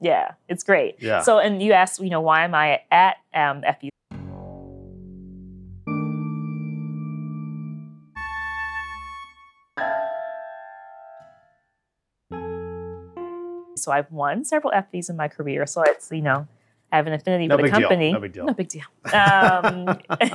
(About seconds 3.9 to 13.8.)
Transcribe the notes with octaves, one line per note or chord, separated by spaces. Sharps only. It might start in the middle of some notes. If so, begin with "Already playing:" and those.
F#1 F#2
D#3 A3 D4 D6 D7
C#2 A5 C#6
E5 F5 G5 A5 G#6 A6
F2 A4 G#5
F4